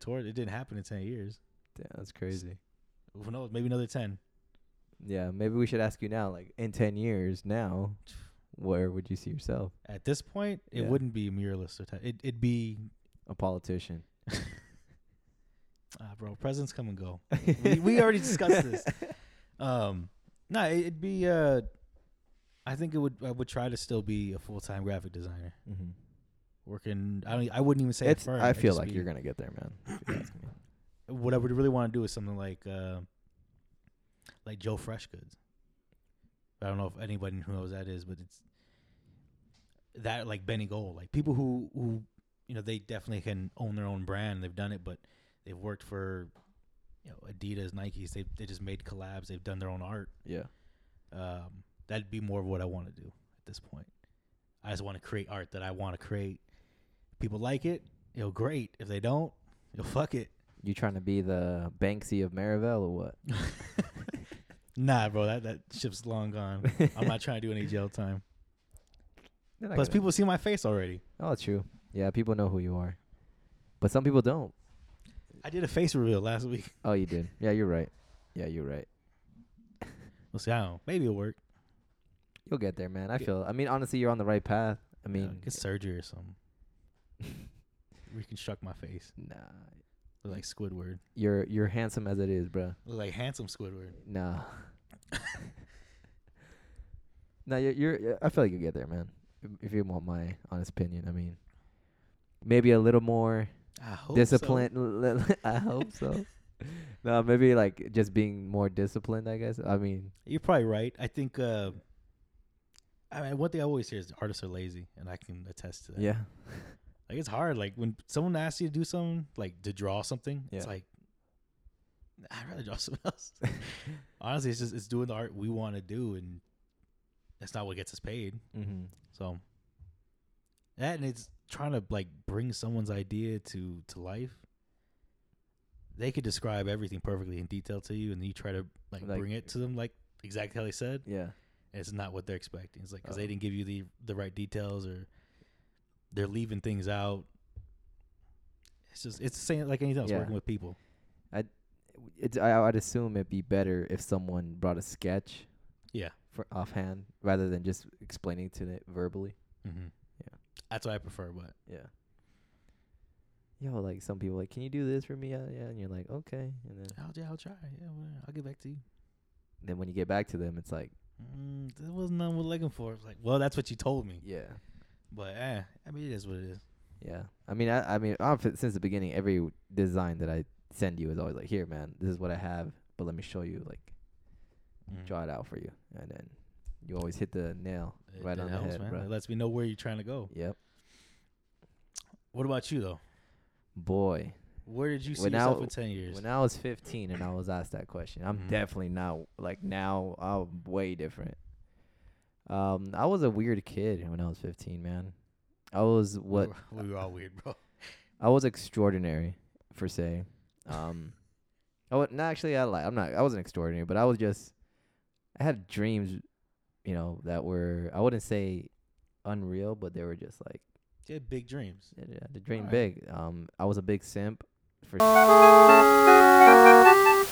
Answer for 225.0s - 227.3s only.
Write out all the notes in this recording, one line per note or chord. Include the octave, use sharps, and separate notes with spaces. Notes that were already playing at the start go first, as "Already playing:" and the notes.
Already playing: A3
F#5
G#4
G#5
C#4 A5
F#4 G#5
F#5
A#3 G5
G5
G4 A5
A5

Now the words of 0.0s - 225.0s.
toward it. It didn't happen in ten years. Damn, that's crazy. Who knows? Maybe another ten. Yeah, maybe we should ask you now. Like in ten years now, where would you see yourself? At this point, it Yeah. wouldn't be a muralist or ta- it. It'd be, A politician. ah, bro. Presidents come and go. we, we already discussed this. Um, no, it- it'd be. Uh, I think it would. I would try to still be a full time graphic designer Mm-hmm. working. I don't. I wouldn't even say a It's. firm. I feel like be- you're gonna get there, man. if you ask me. what I would really want to do is something like uh, like Joe Freshgoods. I don't know if anybody who knows that is, but it's that like Benny Gold, like people who who you know they definitely can own their own brand. They've done it, but they've worked for you know Adidas, Nikes. They they just made collabs. They've done their own art. Yeah. Um, that'd be more of what I want to do at this point. I just want to create art that I want to create. People like it, you know, great. If they don't, you know, fuck it. You trying to be the Banksy of Maryvale or what? Nah, bro, that that ship's long gone. I'm not trying to do any jail time. Plus, gonna- people see my face already. Oh, it's true. Yeah, people know who you are, but some people don't. I did a face reveal last week. Oh, you did. Yeah, you're right. Yeah, you're right. We'll see. I don't know. Maybe it'll work. You'll get there, man. I Get- feel. I mean, honestly, you're on the right path. I I mean, mean, get surgery or something. Reconstruct my face. nah, Look like Squidward. you're you're handsome as it is, bro. Look like handsome Squidward. Nah. nah, you're, you're. I feel like you get there, man. if you want my honest opinion. I mean, maybe a little more I hope disciplined. I hope so. no, maybe like just being more disciplined. I guess. I mean, So. You're probably right. I think. Uh, I mean, one thing I always hear is artists are lazy, and I can attest to that. yeah, Like it's hard. Like when someone asks you to do something, like to draw something, it's like I'd rather draw something else. Honestly, it's just it's doing the art we want to do, and that's not what gets us paid. mm-hmm. So that and it's trying to like bring someone's idea to to life. They could describe everything perfectly in detail to you, and you try to like, Like- bring it to them like exactly how they said. yeah, it's not what they're expecting. It's like because Oh. they didn't give you the the right details, or they're leaving things out. It's just it's the same like anything else Yeah. working with people. I it's I, I'd assume it'd be better if someone brought a sketch Yeah. for offhand rather than just explaining to it verbally. Mm-hmm. Yeah. That's what I prefer. But Yeah. Yo, like some people like, can you do this for me? Yeah, yeah, and you're like, okay, and then I'll yeah, I'll try. Yeah, well, I'll get back to you. then when you get back to them, it's like, Mm, that wasn't nothing we're looking for. It's like, well, that's what you told me. yeah, But eh, I mean, it is what it is. yeah. I mean, I, I mean, I've, since the beginning, every design that I send you is always like, here, man, this is what I have, but let me show you, like, Mm. draw it out for you, and then you always hit the nail It- right on helps, the head, man. bro. It lets me know where you're trying to go. Yep, What about you though? boy. Where did you see When yourself I- in ten years? When I was 15 and I was asked that question, I'm Mhm. definitely not like now. I'm way different. Um, I was a weird kid when I was 15, man. I was what we were all weird, bro. I was extraordinary, for say. Um, I would not actually. I like. I'm not. I wasn't extraordinary, but I was just. I had dreams, you know, that were. I wouldn't say unreal, but they were just like You had big dreams. yeah, yeah, to dream Alright. big. Um, I was a big simp, for